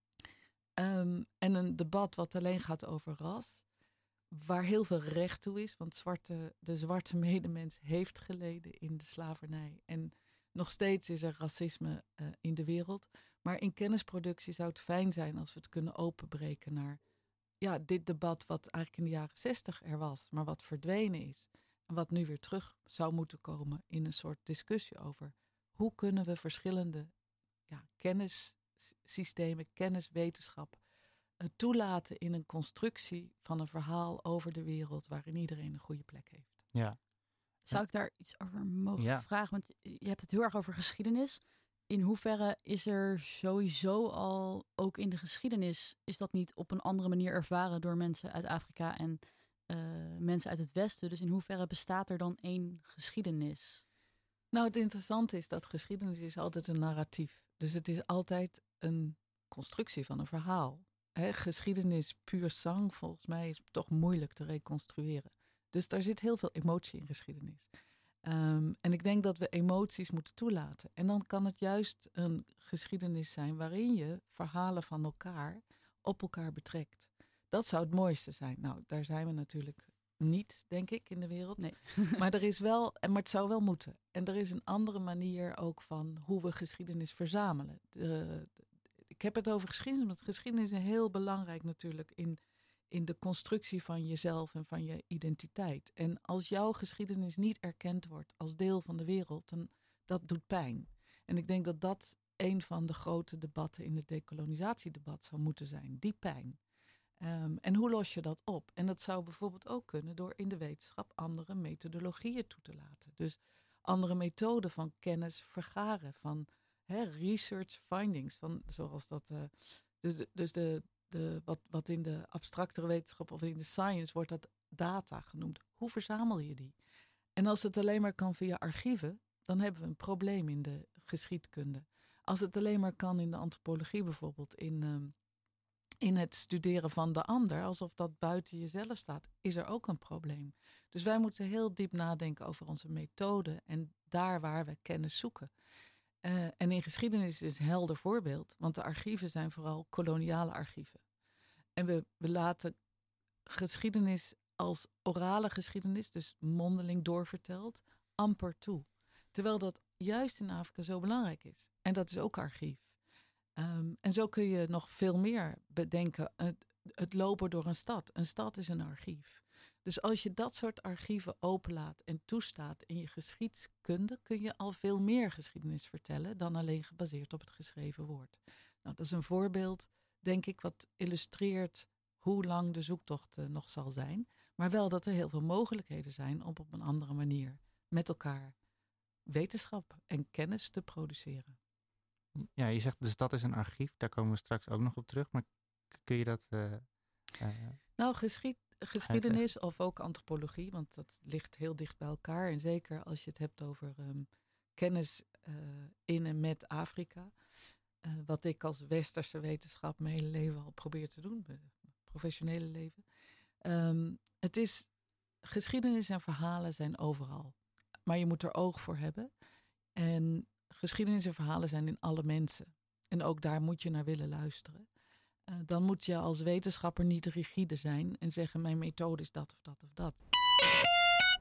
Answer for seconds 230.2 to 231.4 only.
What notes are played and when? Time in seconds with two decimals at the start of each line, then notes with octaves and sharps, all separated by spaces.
230.34 B5
230.59 B4 C#5
230.85 F5
231.20 F#5